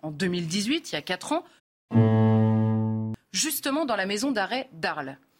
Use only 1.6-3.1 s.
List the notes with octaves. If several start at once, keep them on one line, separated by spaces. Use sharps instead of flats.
A2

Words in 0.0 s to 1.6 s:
en 2018, il y a quatre ans,